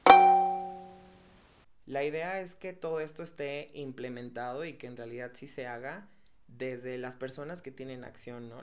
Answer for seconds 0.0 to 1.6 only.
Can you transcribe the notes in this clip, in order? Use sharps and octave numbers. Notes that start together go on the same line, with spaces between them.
F#3 G5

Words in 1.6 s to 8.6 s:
La idea es que todo esto esté implementado y que en realidad sí se haga desde las personas que tienen acción, ¿no?